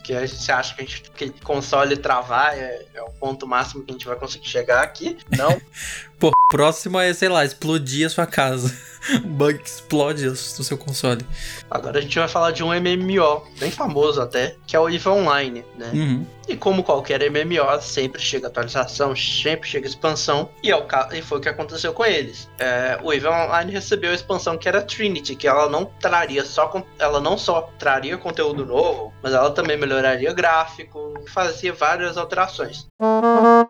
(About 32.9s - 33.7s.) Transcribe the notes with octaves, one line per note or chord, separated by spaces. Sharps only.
A3
A#3
A3
A#3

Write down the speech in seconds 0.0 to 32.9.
Que a gente acha que, a gente, que console travar é, é o ponto máximo que a gente vai conseguir chegar aqui. Não. próximo é, sei lá, explodir a sua casa. Um bug que explode no seu console. Agora a gente vai falar de um MMO, bem famoso até, que é o EVE Online, né? Uhum. E como qualquer MMO, sempre chega atualização, sempre chega expansão, e, é o ca- e foi o que aconteceu com eles. É, o EVE Online recebeu a expansão que era Trinity, que ela não traria só con- ela não só traria conteúdo novo, mas ela também melhoraria gráfico, fazia várias alterações.